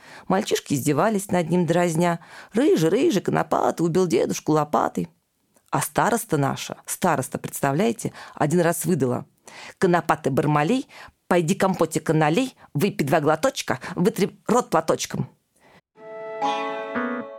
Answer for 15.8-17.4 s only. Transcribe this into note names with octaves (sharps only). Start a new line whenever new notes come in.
A4 E5
A3 C#4 G#5 B5 C#6
A#3 B3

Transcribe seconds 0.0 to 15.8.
Мальчишки издевались над ним дразня. «Рыжий, рыжий, конопатый, убил дедушку лопатой». А староста наша, староста, представляете, один раз выдала. «Конопатый бармалей, пойди компотика налей, выпей два глоточка, вытри рот платочком».